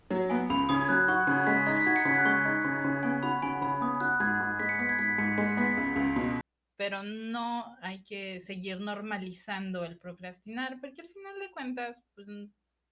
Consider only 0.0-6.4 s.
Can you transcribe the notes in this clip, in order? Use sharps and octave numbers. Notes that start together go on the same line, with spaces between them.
F#3
B3 G#5
C#2 B5
C#3 D#6
G#6
F#3 F#6
F#4 C#6
C#3
G#3 B6
D#4
B6
F#4 G#6
C#7
C#3 B6
F#6
G#3 C#6
D#4
C#3
C#3
B3 G#5
F#4 B5
C#3 G#5
C#3 B5
B3 D#6
F#4 F#6
G#2 G#6
G#2
G#3 B6
C#7
B3 B6
G#6
G#2 B6
G#2 C#7
G#3 C#7
B3 B6
C#2
C#2
B2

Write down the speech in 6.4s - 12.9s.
pero no hay que seguir normalizando el procrastinar, porque al final de cuentas, pues,